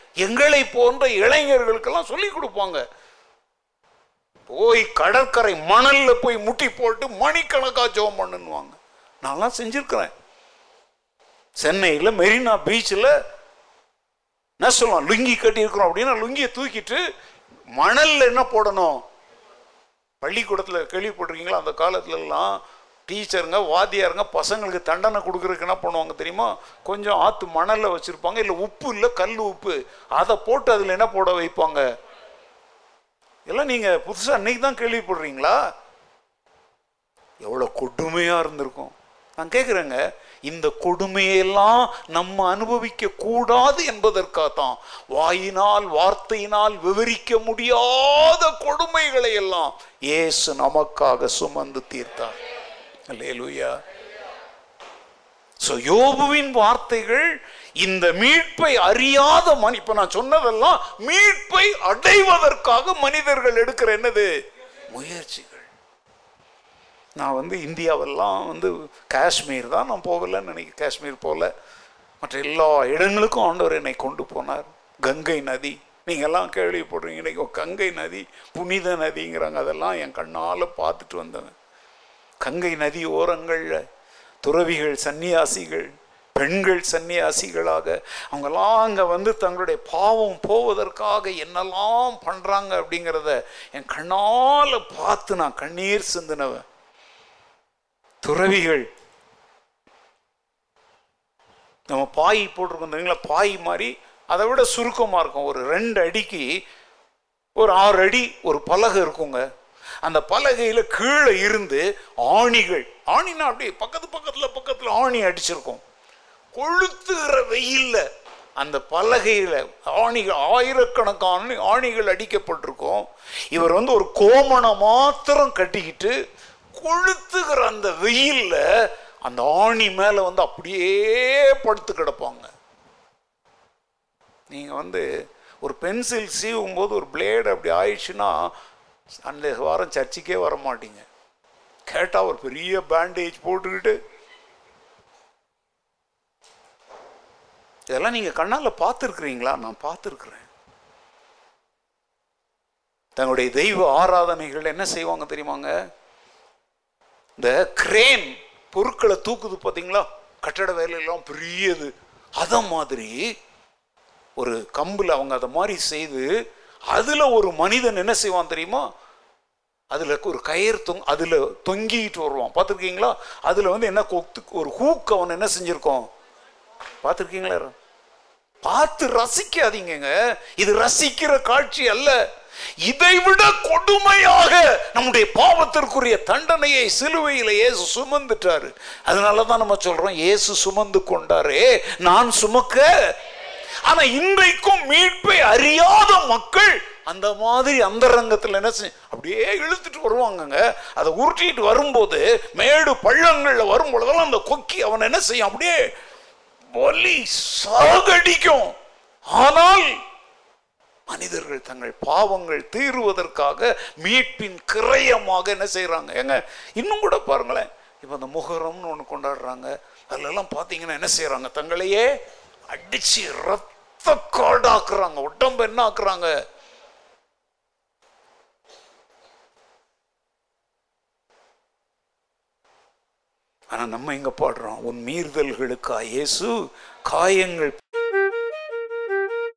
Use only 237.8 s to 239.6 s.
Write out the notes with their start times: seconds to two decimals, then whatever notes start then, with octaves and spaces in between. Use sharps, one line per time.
237.93 A#4
238.11 G4
238.30 A#4
238.51 D#5
238.70 A#4
238.88 A#4
239.08 G4
239.28 A#4